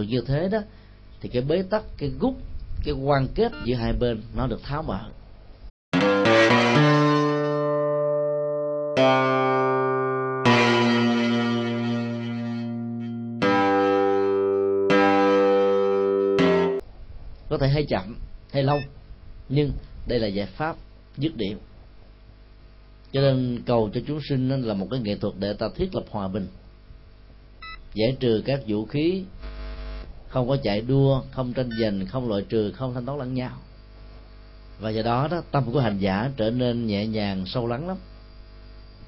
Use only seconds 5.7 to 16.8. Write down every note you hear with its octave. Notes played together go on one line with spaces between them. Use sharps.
F2
G2
A2
A#2
D3
C3
A#2
G2
G2
F2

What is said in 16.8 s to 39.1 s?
Có thể hay chậm, hay lâu nhưng đây là giải pháp dứt điểm. Cho nên cầu cho chúng sinh là một cái nghệ thuật để ta thiết lập hòa bình. Giải trừ các vũ khí, không có chạy đua, không tranh giành, không loại trừ, không thanh toán lẫn nhau. Và do đó đó, tâm của hành giả trở nên nhẹ nhàng, sâu lắng lắm.